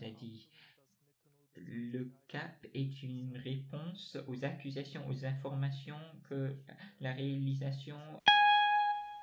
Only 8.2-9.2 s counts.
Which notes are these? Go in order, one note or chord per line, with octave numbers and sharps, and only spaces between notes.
G#5